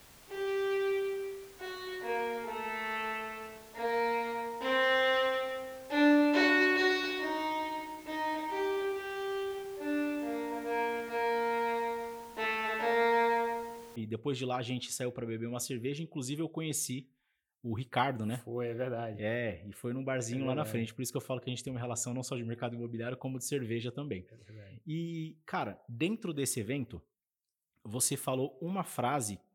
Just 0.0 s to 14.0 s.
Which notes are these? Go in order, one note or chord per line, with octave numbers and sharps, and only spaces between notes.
G4
F#4
A#3
A3
A#3
C4
D4
F#4
F#4
D#4
D#4
G4
G4
D4
A#3
A#3
A#3
A3
A#3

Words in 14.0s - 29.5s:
E depois de lá a gente saiu para beber uma cerveja. Inclusive, eu conheci o Ricardo, né? Foi, é verdade. É, e foi num barzinho é lá na frente. Por isso que eu falo que a gente tem uma relação não só de mercado imobiliário, como de cerveja também. É verdade. E, cara, dentro desse evento, você falou uma frase